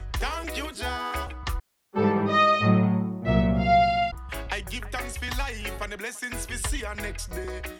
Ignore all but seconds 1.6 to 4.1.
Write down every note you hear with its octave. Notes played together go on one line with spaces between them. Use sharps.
G#2 E3 G3 A4
D#5
A2 F#3
C2 A#2 F#3 E5
F5